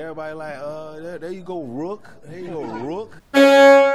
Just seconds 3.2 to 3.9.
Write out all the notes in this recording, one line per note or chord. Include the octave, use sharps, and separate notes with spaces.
C#4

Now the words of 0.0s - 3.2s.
Everybody like, uh, there, there you go, Rook. There you go, Rook.